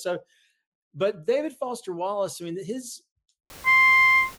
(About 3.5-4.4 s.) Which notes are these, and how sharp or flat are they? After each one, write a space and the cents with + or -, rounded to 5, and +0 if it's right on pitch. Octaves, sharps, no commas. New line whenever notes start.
C6 +5